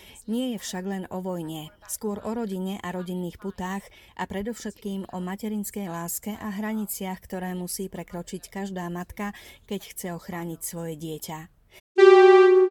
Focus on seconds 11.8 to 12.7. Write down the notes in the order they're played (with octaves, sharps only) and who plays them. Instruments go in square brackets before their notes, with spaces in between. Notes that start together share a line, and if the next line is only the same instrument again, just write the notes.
[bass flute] F#4 [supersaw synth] G4